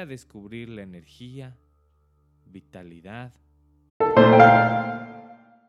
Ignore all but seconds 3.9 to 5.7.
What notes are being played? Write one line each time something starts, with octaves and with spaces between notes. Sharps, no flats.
A4
A#2 A3 C5
G5
F5